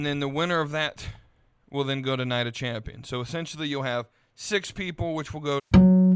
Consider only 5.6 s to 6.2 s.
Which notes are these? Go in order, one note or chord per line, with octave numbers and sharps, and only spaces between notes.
F#3